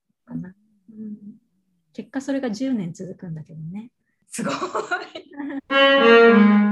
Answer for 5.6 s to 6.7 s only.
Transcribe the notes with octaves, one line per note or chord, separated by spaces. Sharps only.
C#4
A#3
G#3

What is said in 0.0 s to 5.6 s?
かな、うん、結果それが10年続くんだけどね すごい。